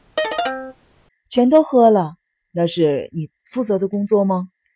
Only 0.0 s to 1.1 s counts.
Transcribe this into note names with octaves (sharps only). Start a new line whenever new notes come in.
D#5
A4
D#5
F5
C4